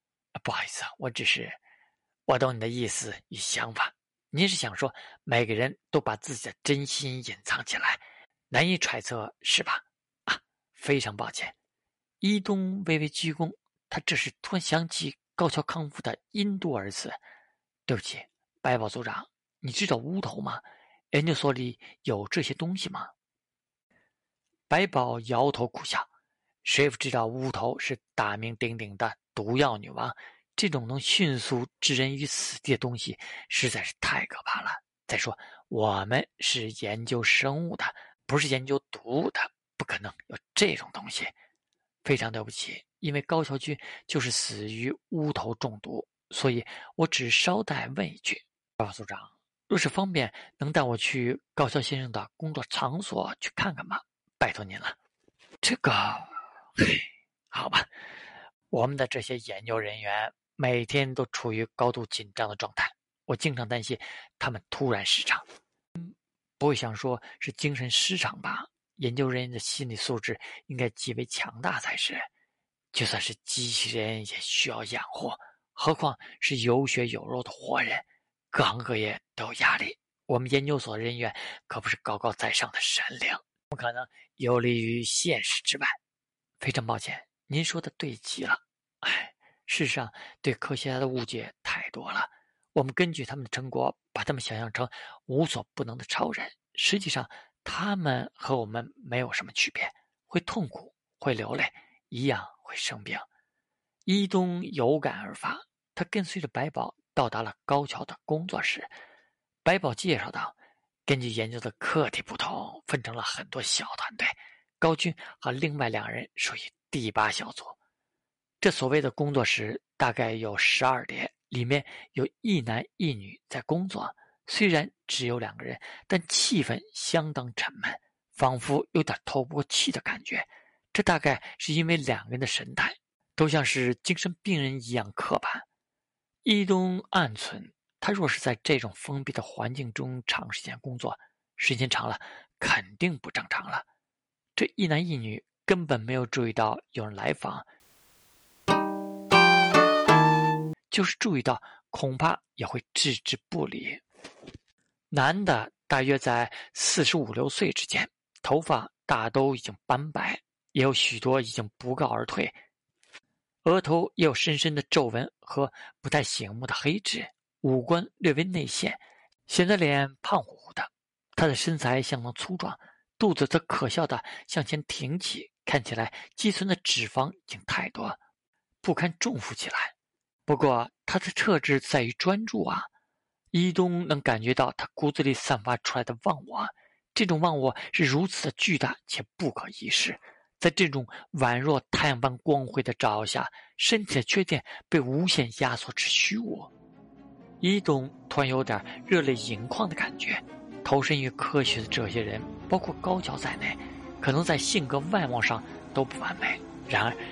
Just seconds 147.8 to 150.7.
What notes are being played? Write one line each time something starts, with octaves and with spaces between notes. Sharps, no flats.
G3 D#4
F3 G3 G4 G5
D4 F#4 A4 D#5
D#3 A#3 E4 A5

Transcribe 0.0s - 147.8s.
不好意思，我只是我懂你的意思与想法。您是想说每个人都把自己的真心隐藏起来，难以揣测，是吧？啊，非常抱歉。伊东微微鞠躬，他这时突然想起高桥康夫的印度儿子。对不起，白宝组长，你知道乌头吗？研究所里有这些东西吗？白宝摇头苦笑。谁不知道乌头是大名鼎鼎的毒药女王？这种能迅速置人于死地的东西实在是太可怕了。再说，我们是研究生物的，不是研究毒物的，不可能有这种东西。非常对不起，因为高桥君就是死于乌头中毒，所以我只稍带问一句：报告组长，若是方便，能带我去高桥先生的工作场所去看看吗？拜托您了。这个。嘿，好吧，我们的这些研究人员每天都处于高度紧张的状态，我经常担心他们突然失常。嗯，不会想说是精神失常吧？研究人员的心理素质应该极为强大才是。就算是机器人也需要养活，何况是有血有肉的活人，各行各业都有压力。我们研究所人员可不是高高在上的神灵，不可能游离于现实之外。非常抱歉，您说的对极了。哎，世上对科学家的误解太多了。我们根据他们的成果，把他们想象成无所不能的超人。实际上，他们和我们没有什么区别，会痛苦，会流泪，一样会生病。伊东有感而发，他跟随着白宝到达了高桥的工作室。白宝介绍道：“根据研究的课题不同，分成了很多小团队。”高军和另外两人属于第八小组。这所谓的工作室大概有十二叠，里面有一男一女在工作。虽然只有两个人，但气氛相当沉闷，仿佛有点透不过气的感觉。这大概是因为两个人的神态都像是精神病人一样刻板。伊东暗存，他若是在这种封闭的环境中长时间工作，时间长了肯定不正常了。这一男一女根本没有注意到有人来访，